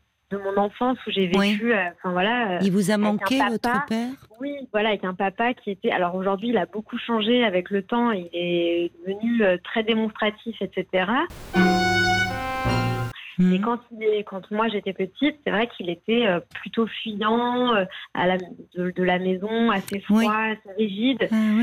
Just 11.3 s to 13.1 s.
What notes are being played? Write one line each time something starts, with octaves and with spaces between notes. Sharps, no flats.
G#2 F#3 F4 F#5
C4
A#1 B2 F6